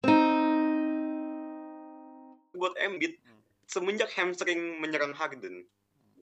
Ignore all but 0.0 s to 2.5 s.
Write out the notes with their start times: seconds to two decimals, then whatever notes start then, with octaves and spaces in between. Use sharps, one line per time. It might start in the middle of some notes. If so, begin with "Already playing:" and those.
0.04 C4 D#4